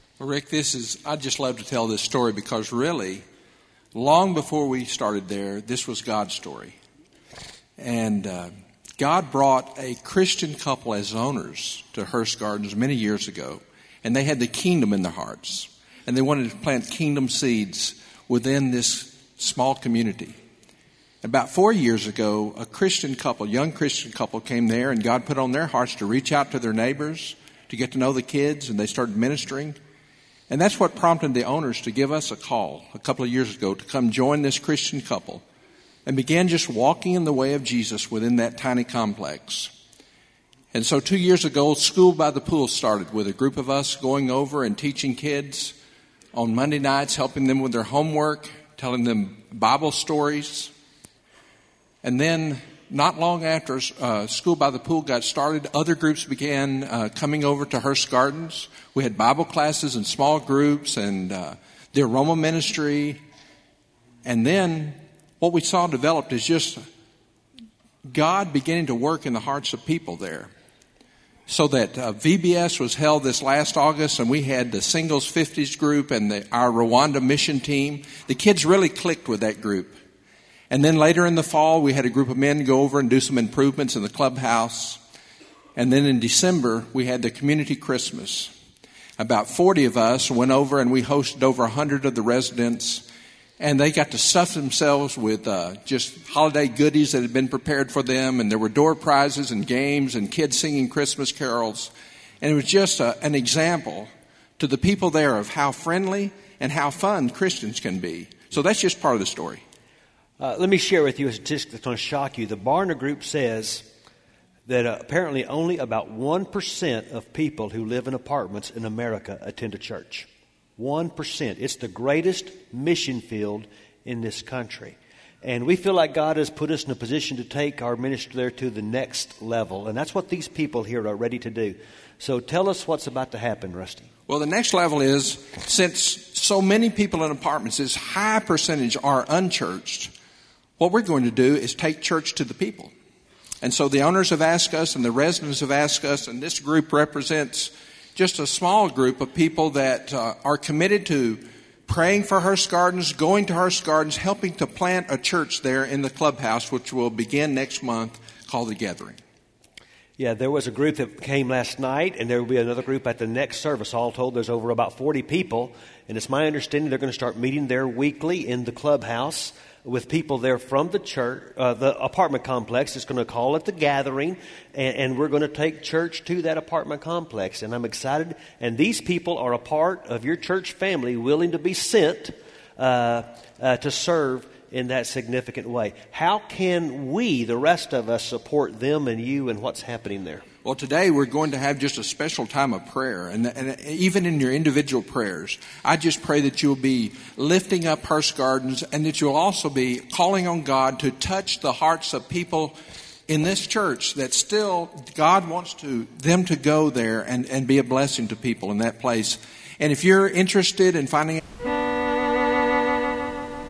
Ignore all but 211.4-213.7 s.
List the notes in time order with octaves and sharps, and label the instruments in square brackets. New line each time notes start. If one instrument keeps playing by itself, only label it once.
[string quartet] B3 D4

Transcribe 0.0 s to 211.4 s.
Well, Rick, this is, I'd just love to tell this story because really, long before we started there, this was God's story. And uh, God brought a Christian couple as owners to Hurst Gardens many years ago, and they had the kingdom in their hearts. And they wanted to plant kingdom seeds within this small community. About four years ago, a Christian couple, young Christian couple, came there, and God put on their hearts to reach out to their neighbors, to get to know the kids, and they started ministering. And that's what prompted the owners to give us a call a couple of years ago to come join this Christian couple and began just walking in the way of Jesus within that tiny complex. And so two years ago, School by the Pool started with a group of us going over and teaching kids on Monday nights, helping them with their homework, telling them Bible stories. And then, not long after uh, School by the Pool got started, other groups began uh, coming over to Hurst Gardens. We had Bible classes and small groups and uh, the aroma ministry. And then, what we saw developed is just God beginning to work in the hearts of people there so that uh, VBS was held this last August, and we had the singles 50s group and the, our Rwanda mission team. The kids really clicked with that group. And then later in the fall, we had a group of men go over and do some improvements in the clubhouse. And then in December, we had the community Christmas. About 40 of us went over and we hosted over 100 of the residents and they got to stuff themselves with uh, just holiday goodies that had been prepared for them, and there were door prizes and games and kids singing Christmas carols. And it was just a, an example to the people there of how friendly and how fun Christians can be. So that's just part of the story. Uh, let me share with you a statistic that's going to shock you. The Barna Group says that uh, apparently only about 1% of people who live in apartments in America attend a church. 1%. It's the greatest mission field in this country. And we feel like God has put us in a position to take our ministry there to the next level. And that's what these people here are ready to do. So tell us what's about to happen, Rusty. Well, the next level is since so many people in apartments, this high percentage are unchurched, what we're going to do is take church to the people. And so the owners have asked us and the residents have asked us, and this group represents just a small group of people that uh, are committed to praying for Hurst Gardens, going to Hurst Gardens, helping to plant a church there in the clubhouse, which will begin next month called The Gathering. Yeah, there was a group that came last night, and there will be another group at the next service. All told, there's over about 40 people, and it's my understanding they're going to start meeting there weekly in the clubhouse with people there from the church, uh, the apartment complex. It's going to call it the gathering, and, and, we're going to take church to that apartment complex. And I'm excited. And these people are a part of your church family, willing to be sent uh, uh, to serve in that significant way. How can we, the rest of us, support them and you and what's happening there? Well, today we're going to have just a special time of prayer. And, and, even in your individual prayers, I just pray that you'll be lifting up Hurst Gardens and that you'll also be calling on God to touch the hearts of people in this church that still God wants to them to go there and, and be a blessing to people in that place. And if you're interested in finding